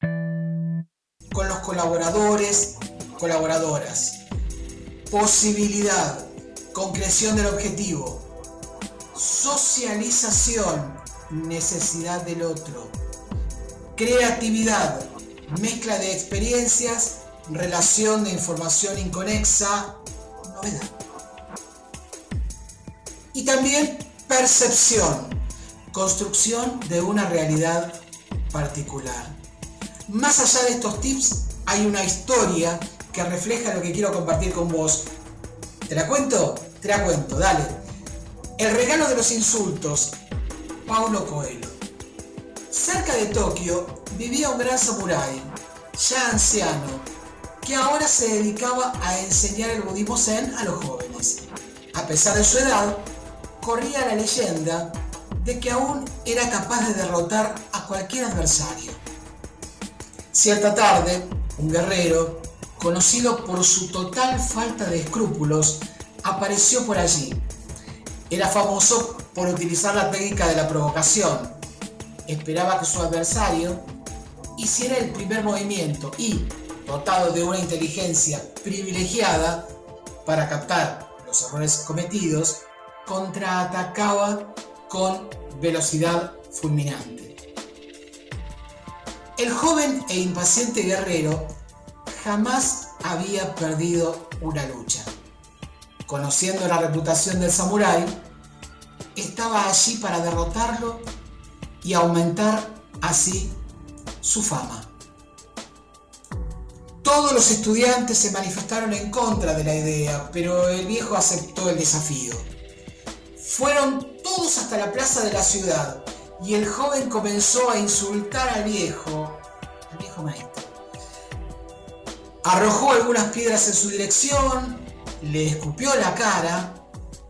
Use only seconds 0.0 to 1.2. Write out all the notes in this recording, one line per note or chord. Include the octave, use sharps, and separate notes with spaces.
E3 D5